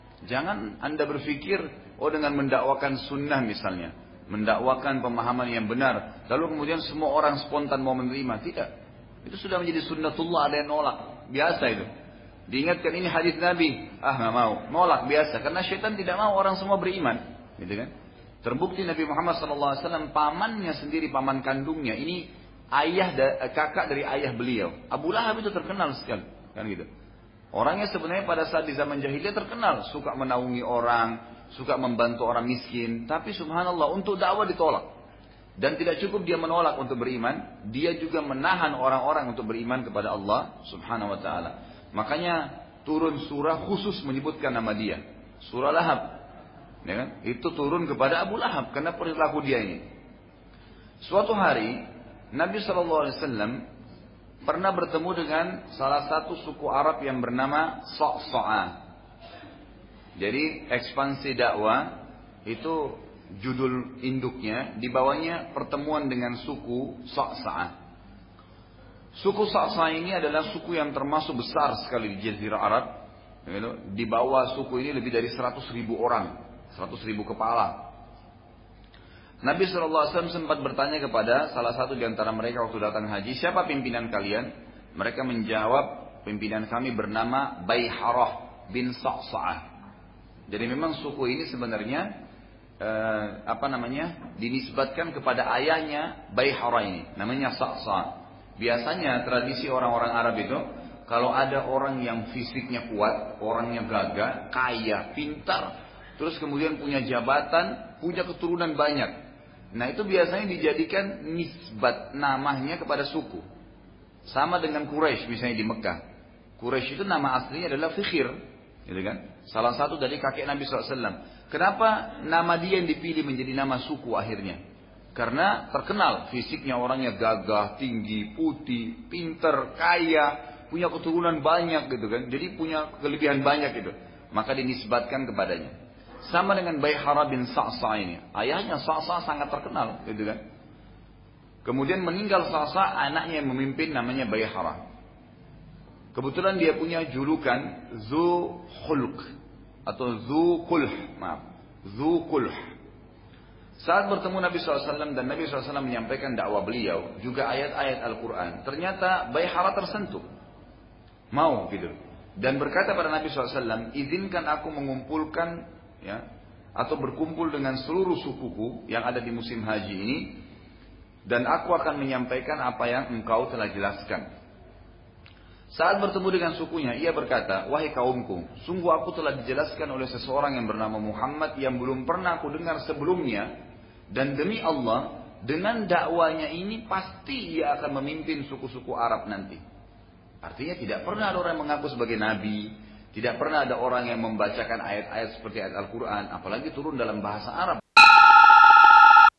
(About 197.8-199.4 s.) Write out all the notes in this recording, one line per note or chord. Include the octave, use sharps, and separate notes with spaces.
G#5 A5 E6 F6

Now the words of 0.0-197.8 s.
Jangan anda berpikir oh dengan mendakwakan sunnah misalnya, mendakwakan pemahaman yang benar, lalu kemudian semua orang spontan mau menerima. Tidak. Itu sudah menjadi sunnatullah ada yang nolak. Biasa itu. Diingatkan ini hadis Nabi, ah nggak mau, nolak biasa. Karena syaitan tidak mau orang semua beriman, gitu kan? Terbukti Nabi Muhammad SAW pamannya sendiri, paman kandungnya ini ayah da, kakak dari ayah beliau. Abu Lahab itu terkenal sekali, kan gitu. Orangnya sebenarnya pada saat di zaman jahiliyah terkenal, suka menaungi orang, suka membantu orang miskin. Tapi subhanallah untuk dakwah ditolak. Dan tidak cukup dia menolak untuk beriman, dia juga menahan orang-orang untuk beriman kepada Allah subhanahu wa ta'ala. Makanya turun surah khusus menyebutkan nama dia. Surah Lahab. Ya kan? Itu turun kepada Abu Lahab karena perilaku dia ini. Suatu hari Nabi SAW pernah bertemu dengan salah satu suku Arab yang bernama Sa'sa'a. Jadi ekspansi dakwah itu judul induknya dibawanya pertemuan dengan suku Sa'sa'a. Suku Sa'sa ini adalah suku yang termasuk besar sekali di Jazirah Arab. Gitu. Di bawah suku ini lebih dari 100 ribu orang, 100 ribu kepala. Nabi SAW sempat bertanya kepada salah satu di antara mereka waktu datang haji, siapa pimpinan kalian? Mereka menjawab, pimpinan kami bernama Bayharah bin Sa'sa'ah. Jadi memang suku ini sebenarnya eh, apa namanya dinisbatkan kepada ayahnya Bayharah ini, namanya Sa'sa'ah. Biasanya tradisi orang-orang Arab itu kalau ada orang yang fisiknya kuat, orangnya gagah, kaya, pintar, terus kemudian punya jabatan, punya keturunan banyak. Nah itu biasanya dijadikan nisbat namanya kepada suku. Sama dengan Quraisy misalnya di Mekah. Quraisy itu nama aslinya adalah Fikhir. Gitu kan? Salah satu dari kakek Nabi SAW. Kenapa nama dia yang dipilih menjadi nama suku akhirnya? Karena terkenal fisiknya orangnya gagah, tinggi, putih, pinter, kaya, punya keturunan banyak gitu kan. Jadi punya kelebihan banyak gitu. Maka dinisbatkan kepadanya. Sama dengan Bayhara bin Sa'sa ini. Ayahnya Sa'sa sangat terkenal gitu kan. Kemudian meninggal Sa'sa anaknya yang memimpin namanya Bayhara. Kebetulan dia punya julukan Zu Khulq atau Zu Kulh, maaf. Zu Kulh saat bertemu Nabi SAW dan Nabi SAW menyampaikan dakwah beliau, juga ayat-ayat Al-Quran, ternyata Bayhara tersentuh. Mau gitu. Dan berkata pada Nabi SAW, izinkan aku mengumpulkan ya atau berkumpul dengan seluruh sukuku yang ada di musim haji ini, dan aku akan menyampaikan apa yang engkau telah jelaskan. Saat bertemu dengan sukunya, ia berkata, Wahai kaumku, sungguh aku telah dijelaskan oleh seseorang yang bernama Muhammad yang belum pernah aku dengar sebelumnya, dan demi Allah, dengan dakwanya ini pasti ia akan memimpin suku-suku Arab nanti. Artinya tidak pernah ada orang yang mengaku sebagai nabi, Tidak pernah ada orang yang membacakan ayat-ayat seperti ayat Al-Quran, apalagi turun dalam bahasa Arab,